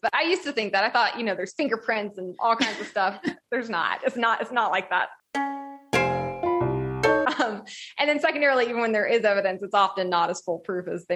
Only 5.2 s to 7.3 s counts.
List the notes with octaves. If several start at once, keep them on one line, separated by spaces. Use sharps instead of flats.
C#4
F1 C5 F5 G#5 D7
F4 B5
C2
D#4 A4 C#5 G6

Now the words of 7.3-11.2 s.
Um, and then secondarily, even when there is evidence, it's often not as foolproof as they